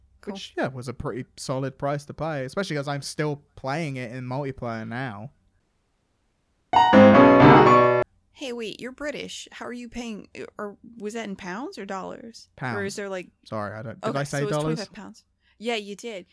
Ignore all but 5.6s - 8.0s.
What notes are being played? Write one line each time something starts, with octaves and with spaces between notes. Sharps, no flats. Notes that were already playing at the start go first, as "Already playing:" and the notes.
F#5 A#5
G#2 C4 E4
B1 B2 C#4 G#4
C2 B2 D3 G3 A#3
D#4 F#4 G#4
B2 D5 C#6